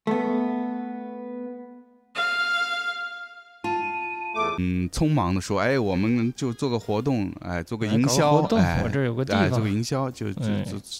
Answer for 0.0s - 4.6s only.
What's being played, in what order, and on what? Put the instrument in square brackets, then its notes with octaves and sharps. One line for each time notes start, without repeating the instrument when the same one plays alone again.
[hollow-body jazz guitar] A3 B3
[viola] F5
[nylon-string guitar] F4 [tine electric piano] A5 [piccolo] D#7
[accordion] E2 A3 D6